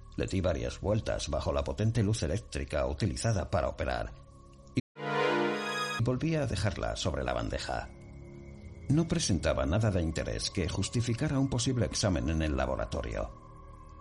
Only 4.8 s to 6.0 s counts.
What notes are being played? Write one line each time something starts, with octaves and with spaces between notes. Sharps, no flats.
D3 G#3 F4 A#4 B4
D#6 G#6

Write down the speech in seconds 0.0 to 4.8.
Le di varias vueltas bajo la potente luz eléctrica utilizada para operar y